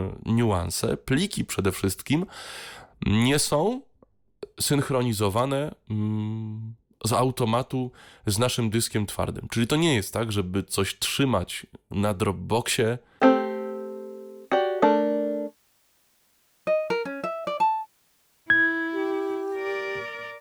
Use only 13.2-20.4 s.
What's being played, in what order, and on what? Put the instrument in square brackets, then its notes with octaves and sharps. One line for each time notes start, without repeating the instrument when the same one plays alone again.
[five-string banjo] A3 C4 G4
F#4 G4 D5
A3 D4 A#4
[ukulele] D#5
A#4
C#4
E5
D5
A5
[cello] E4 [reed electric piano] G#6
[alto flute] G4
[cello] A#4 D5